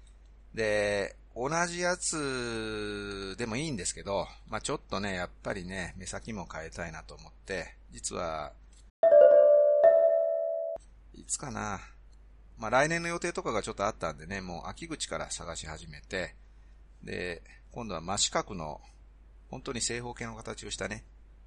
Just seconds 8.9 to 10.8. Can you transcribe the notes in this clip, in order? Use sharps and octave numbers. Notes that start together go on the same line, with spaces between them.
E5
D5
C5
D5
E5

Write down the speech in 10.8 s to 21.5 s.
いつかな、まあ来年の予定とかがちょっとあったんでね、もう秋口から探し始めて、で、今度は真四角の本当に正方形の形をしたね、